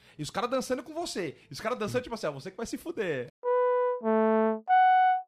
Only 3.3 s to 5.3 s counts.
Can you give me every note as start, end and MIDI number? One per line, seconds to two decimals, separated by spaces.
3.45 3.97 71
4.03 4.56 57
4.69 5.18 78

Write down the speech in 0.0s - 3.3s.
E os caras dançando com você. E os caras dançando, tipo assim, é você que vai se fuder.